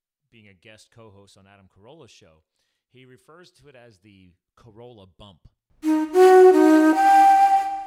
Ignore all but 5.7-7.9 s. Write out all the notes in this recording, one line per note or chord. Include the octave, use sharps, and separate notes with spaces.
D#4
F#4
D#4
G5